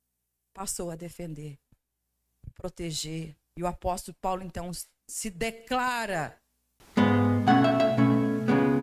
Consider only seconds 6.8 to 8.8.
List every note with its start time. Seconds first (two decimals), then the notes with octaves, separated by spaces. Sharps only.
6.97 G#2 G#3 B3
7.47 B2 A3 C#4 F#5
7.64 E5
7.80 E5
7.97 B2 A3 C#4
8.48 C#2 C#3 G#3 B3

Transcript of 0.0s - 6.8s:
passou a defender, proteger. E o apóstolo Paulo então se declara